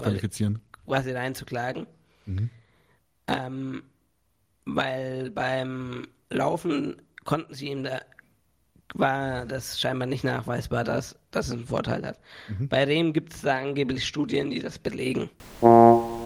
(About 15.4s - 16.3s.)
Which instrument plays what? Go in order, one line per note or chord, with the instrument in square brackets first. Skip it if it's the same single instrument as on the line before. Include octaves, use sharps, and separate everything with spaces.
[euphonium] A#2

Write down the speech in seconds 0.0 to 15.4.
qualifizieren, quasi reinzuklagen. Mhm. Ähm, weil beim Laufen konnten sie ihm da war das scheinbar nicht nachweisbar, dass das einen Vorteil hat. Mhm. Bei Rehm gibt es da angeblich Studien, die das belegen.